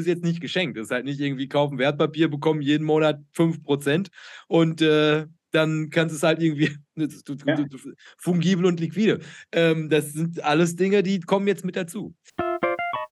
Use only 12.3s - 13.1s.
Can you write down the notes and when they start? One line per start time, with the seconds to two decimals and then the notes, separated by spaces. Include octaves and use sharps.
12.39 F4 E5
12.63 F4 C5 D5
12.79 F5
12.93 D#5 A5 B5 C#6